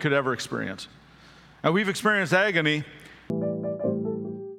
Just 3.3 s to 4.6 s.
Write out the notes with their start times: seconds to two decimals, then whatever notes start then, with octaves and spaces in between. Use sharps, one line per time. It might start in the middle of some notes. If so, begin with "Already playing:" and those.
Already playing: A2 E3 G3
3.41 D5
3.63 D5
3.79 D5
3.84 A2 E3 G3 C5
4.05 A4
4.25 G4